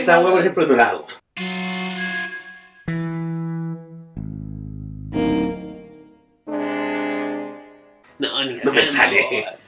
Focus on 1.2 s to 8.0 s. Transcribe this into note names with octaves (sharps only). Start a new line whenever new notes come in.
F#3 F4 F#4
G#6
E3
G#1
D1 A#3 D#4
C3 G#3 D4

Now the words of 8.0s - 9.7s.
No, ni no me sale.